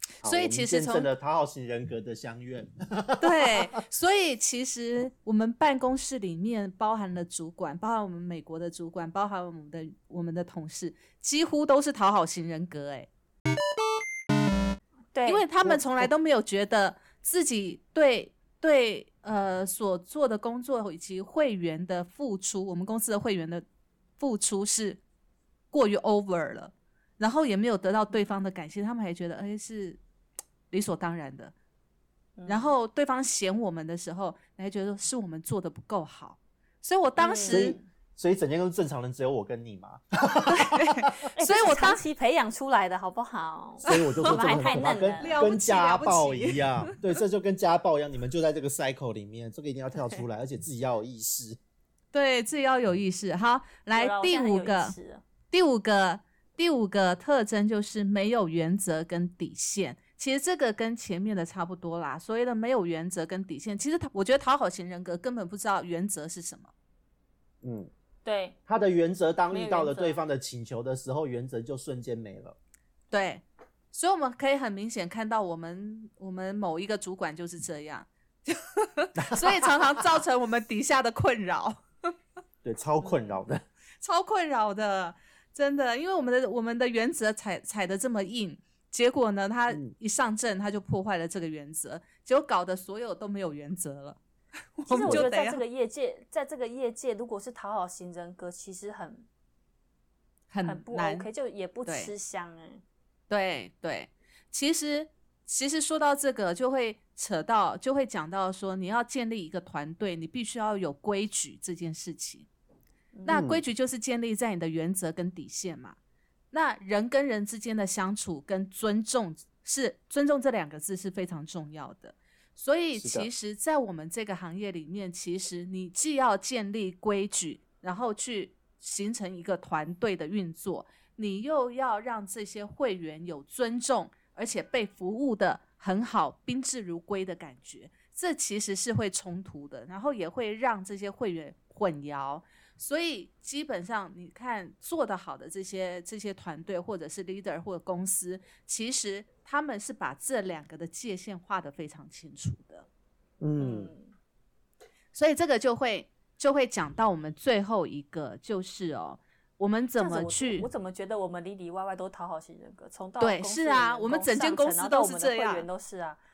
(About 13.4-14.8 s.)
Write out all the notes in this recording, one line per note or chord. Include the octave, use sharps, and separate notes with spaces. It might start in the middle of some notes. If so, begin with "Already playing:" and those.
C3 D#4 C#7
D5 B5
A4 A5 D6
C7
C#3 G#3 D4
A#1 G3